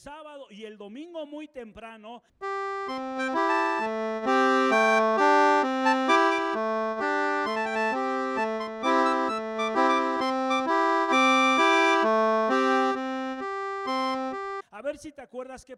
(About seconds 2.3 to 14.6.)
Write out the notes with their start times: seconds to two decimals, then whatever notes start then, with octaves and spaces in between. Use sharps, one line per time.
2.42 G4
2.88 C4 C6
3.18 G5
3.34 E4 G4
3.49 A5
3.79 A3
4.25 C4 G4
4.71 A3 G5
5.17 D4 G4
5.63 C4
5.85 A5
6.08 E4 G4 D6
6.31 D6
6.54 A3
7.00 D4 G4
7.46 A3 C6
7.56 A5
7.65 G5
7.75 A5
7.91 C4 G4
8.37 A3 A5
8.60 C6
8.83 C4 E4 G4 D6
9.05 E6
9.29 A3 E6
9.59 D6
9.74 C4 E4 G4
9.89 D6
10.20 C4 C6
10.50 D6
10.66 E4 G4
11.11 C4 D6
11.58 E4 G4
12.03 A3
12.49 C4 G4
12.94 C4
13.40 G4
13.86 C4 C6
14.32 G4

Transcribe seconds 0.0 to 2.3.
sábado y el domingo muy temprano.